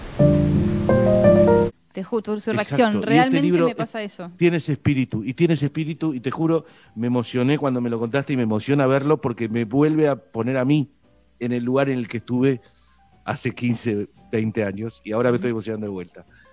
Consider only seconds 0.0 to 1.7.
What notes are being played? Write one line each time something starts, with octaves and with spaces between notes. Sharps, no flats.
F2 D3 G3 D5
G#2 F3
A#2 G3 C5
D#5
G#2 F3 D5
D5
A#4